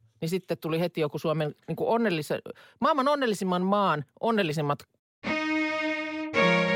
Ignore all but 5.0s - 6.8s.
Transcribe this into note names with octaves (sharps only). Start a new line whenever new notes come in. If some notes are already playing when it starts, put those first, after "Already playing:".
D#4
F3 G#3 A#4 C#5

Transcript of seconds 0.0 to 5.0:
niin sitten tuli heti joku Suomen niin kuin onnellisen, maailman onnellisimman maan onnellisimmat